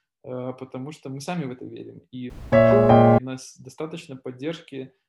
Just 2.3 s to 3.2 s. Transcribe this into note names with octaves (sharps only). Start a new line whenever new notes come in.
A#2 C#5 E5
G#3
A#2 D#5 G5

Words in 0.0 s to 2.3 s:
потому что мы сами в это верим. И